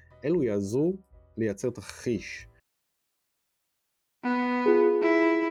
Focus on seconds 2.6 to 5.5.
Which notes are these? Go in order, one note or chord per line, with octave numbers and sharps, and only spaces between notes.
B3
F4 G#4
E4